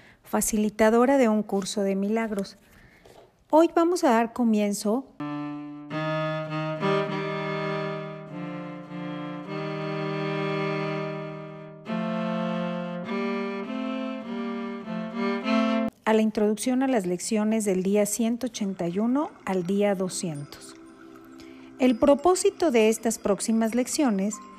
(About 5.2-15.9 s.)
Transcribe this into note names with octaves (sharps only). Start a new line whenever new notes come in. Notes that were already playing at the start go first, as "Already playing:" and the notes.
Already playing: D3
D#3
D#3
D#3 G3
D#3 G3
D3 F3
D3 F3
D#3 G3
F3 A3
G3 A#3
A3 C4
G3 A#3
F3 A3
G3 A#3
A3 C4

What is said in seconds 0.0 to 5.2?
facilitadora de un curso de milagros. Hoy vamos a dar comienzo